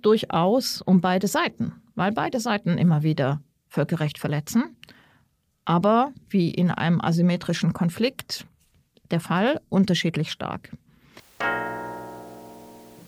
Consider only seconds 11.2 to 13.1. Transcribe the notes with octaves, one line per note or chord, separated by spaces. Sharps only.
B1 A#2 A#3 F#4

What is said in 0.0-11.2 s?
durchaus um beide Seiten, weil beide Seiten immer wieder Völkerrecht verletzen. Aber wie in einem asymmetrischen Konflikt der Fall, unterschiedlich stark.